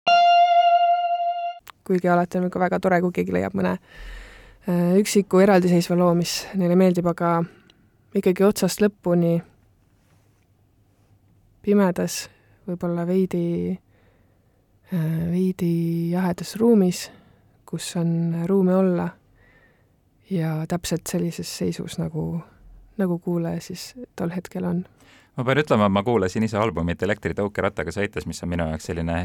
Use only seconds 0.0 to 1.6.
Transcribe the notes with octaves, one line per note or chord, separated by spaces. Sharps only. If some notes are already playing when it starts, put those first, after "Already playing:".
F5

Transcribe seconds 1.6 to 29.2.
kuigi alati on ka väga tore, kui keegi leiab mõne äh, üksiku eraldiseisva loo, mis neile meeldib, aga ikkagi otsast lõpuni pimedas, võib-olla veidi, äh, veidi jahedas ruumis, kus on ruumi olla ja täpselt sellises seisus, nagu nagu kuulaja siis tol hetkel on ma pean ütlema, et ma kuulasin ise albumit Elektritõukerattaga sõites, mis on minu jaoks selline